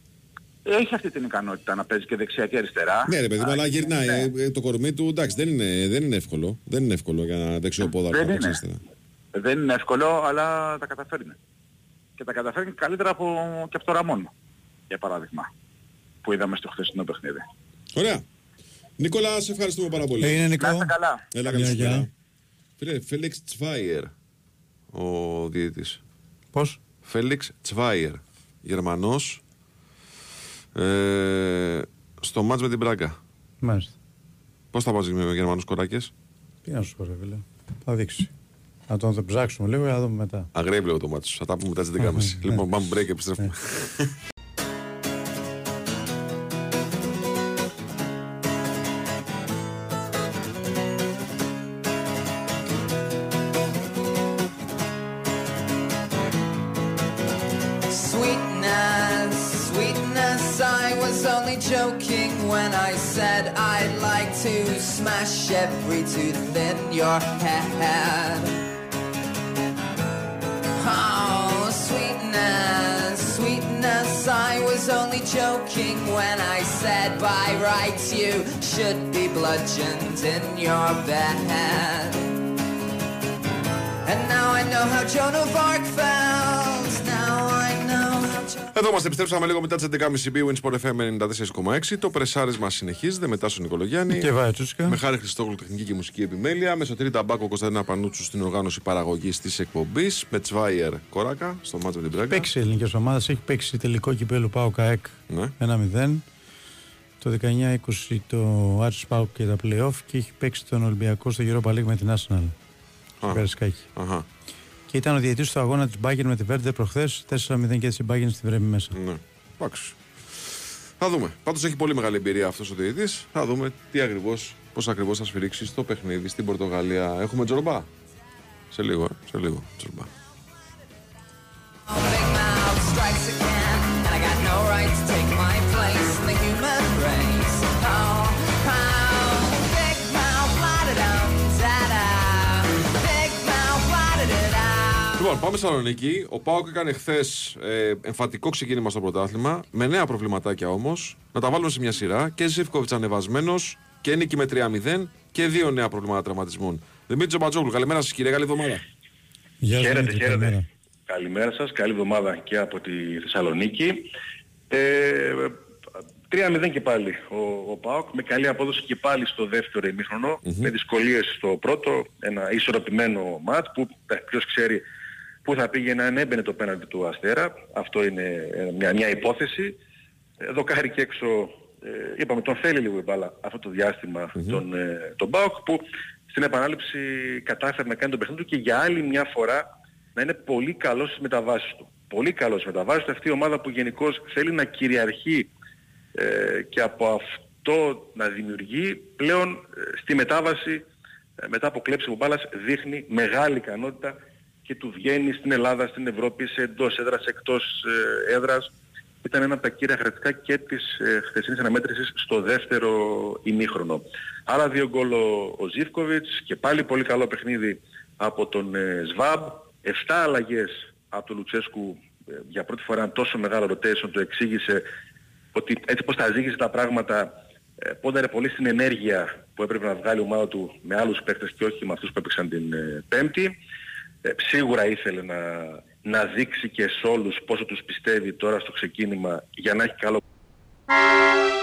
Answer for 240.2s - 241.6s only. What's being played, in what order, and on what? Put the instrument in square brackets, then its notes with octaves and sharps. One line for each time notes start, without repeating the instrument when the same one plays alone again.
[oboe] C#4 [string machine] G4 E5 [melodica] A#5 C6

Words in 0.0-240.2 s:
Έχει αυτή την ικανότητα να παίζει και δεξιά και αριστερά. Ναι, ρε παιδί μου, Α, αλλά γυρνάει. ναι. Ε, ε, Το κορμί του, εντάξει, δεν είναι, δεν είναι εύκολο. Δεν είναι εύκολο για ένα δεξιό πόδαρο Δεν να παίξει είναι. αριστερά. Δεν είναι εύκολο, αλλά τα καταφέρνει. Και τα καταφέρνει καλύτερα από, και από το Ραμόν, για παράδειγμα, που είδαμε στο χθεσινό παιχνίδι. Ωραία. Νικόλα, σε ευχαριστούμε πάρα πολύ. Είναι Να Νικό. είστε καλά. Έλα, Γεια, καλή γεια. σου Φίλε, Φέλιξ Τσβάιερ, ο διαιτητής. Πώς; Φέλιξ Τσβάιερ, Γερμανός, ε, στο μάτς με την Μπράγκα. Μάλιστα. Πώς θα πας με Γερμανούς κοράκες. Τι να σου πω ρε φίλε. Θα δείξει. Να τον ψάξουμε λίγο και να δούμε μετά. Αγρέβλαιο το μάτς, θα τα πούμε μετά στις 11.30. Ναι. Λοιπόν, πάμε break, επιστρέφουμε. I'd like to smash every tooth in your head. Ah, sweetness, sweetness. I was only joking when I said by rights you should be bludgeoned in your bed. And now I know how Joan of Arc felt. Εδώ είμαστε, επιστρέψαμε λίγο μετά τις 11.30 BWIN Sport FM 94,6. Το πρεσάρισμα συνεχίζεται μετά στον Νικολογιάννη. Και βάει Τσούσκα. Με χάρη Χριστόγλου τεχνική και μουσική επιμέλεια. Με σωτήρι Ταμπάκο Κωνσταντίνα Πανούτσου στην οργάνωση παραγωγής της εκπομπής. Με Τσβάιερ Κοράκα στο μάτσο με την Μπράγκα. Παίξει ελληνικέ ομάδε. Έχει παίξει τελικό κυπέλο Πάο ΚΑΕΚ Ναι. 1-0. Το 19-20 το Άρης Πάο και τα playoff και έχει παίξει τον Ολυμπιακό στο Europa League με την Arsenal. Στο Α. Καρασκάκι. Αχα. Και ήταν ο διαιτητής του αγώνα της Bayern με τη Βέρντε προχθές. 4-0 και τη Bayern στη Βρέμη μέσα. Ναι. Εντάξει. Θα δούμε. Πάντως έχει πολύ μεγάλη εμπειρία αυτός ο διαιτητής. Θα δούμε τι ακριβώς, πώς ακριβώς θα σφυρίξει στο παιχνίδι στην Πορτογαλία. Έχουμε τζορμπά. Σε λίγο, ε. σε λίγο. Τζορμπά. Big mouth strikes again, and I got no right to take my place in the human race. Λοιπόν, πάμε στη Θεσσαλονίκη. Ο Πάοκ έκανε χθες ε, εμφατικό ξεκίνημα στο πρωτάθλημα, με νέα προβληματάκια όμως. Να τα βάλουμε σε μια σειρά. Και Ζήφκοβιτς ανεβασμένος και νίκη με 3-0 και δύο νέα προβλήματα τραυματισμών. Δημήτρης Τζομπατζόγλου, καλημέρα σας κύριε, καλή εβδομάδα. Γεια σου, Χαίρετε, Δημήτρη, χαίρετε. καλημέρα. Καλημέρα σας, καλή εβδομάδα και από τη Θεσσαλονίκη. Ε, 3-0 και πάλι ο, ο ΠΑΟΚ με καλή απόδοση και πάλι στο δεύτερο ημίχρονο με δυσκολίες στο πρώτο, ένα ισορροπημένο ματ που ε, ποιος ξέρει πού θα πήγαινε αν έμπαινε το πέναντι του Αστέρα. Αυτό είναι ε, μια, μια υπόθεση. Ε, Δοκάρι και έξω, ε, είπαμε τον θέλει λίγο η μπάλα αυτό το διαστημα τον, ε, τον ΠΑΟΚ που στην επανάληψη κατάφερε να κάνει τον παιχνίδι του και για άλλη μια φορά να είναι πολύ καλός στις μεταβάσεις του. Πολύ καλός στις μεταβάσεις του. Αυτή η ομάδα που γενικώς θέλει να κυριαρχεί ε, και από αυτό να δημιουργεί πλέον ε, στη μετάβαση ε, μετά από κλέψιμο μπάλας δείχνει μεγάλη ικανότητα και του βγαίνει στην Ελλάδα, στην Ευρώπη, σε εντός έδρας, εκτός ε, έδρας. Ήταν ένα από τα κύρια χαρακτηριστικά και της ε, χθεσινής αναμέτρησης στο δεύτερο ημίχρονο. Άλλα δύο γκολ ο, ο Ζίβκοβιτς και πάλι πολύ καλό παιχνίδι από τον ε, Σβάμπ. 7 αλλαγές από τον Λουτσέσκου ε, για πρώτη φορά ένα τόσο μεγάλο rotation το εξήγησε ότι έτσι πως τα ζήγησε τα πράγματα ε, πόνταρε πολύ στην ενέργεια που έπρεπε να βγάλει η ομάδα του με άλλους παίκτες και όχι με αυτούς που έπαιξαν την ε, Πέμπτη. Ε, σίγουρα ήθελε να, να δείξει και σε όλους πόσο τους πιστεύει τώρα στο ξεκίνημα για να έχει καλό